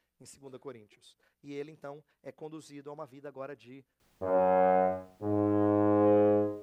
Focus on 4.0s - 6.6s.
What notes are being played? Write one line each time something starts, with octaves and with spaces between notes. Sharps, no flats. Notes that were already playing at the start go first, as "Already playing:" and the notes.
F#2
G#2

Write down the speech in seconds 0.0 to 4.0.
em 2 Coríntios. E ele então é conduzido a uma vida agora de